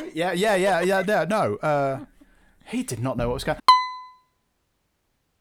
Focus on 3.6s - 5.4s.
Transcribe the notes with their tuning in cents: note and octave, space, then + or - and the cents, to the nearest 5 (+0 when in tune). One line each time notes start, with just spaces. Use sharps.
B5 +35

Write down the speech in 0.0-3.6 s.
who- yeah, yeah, yeah, yeah. No, no. Uh, he did not know what was going.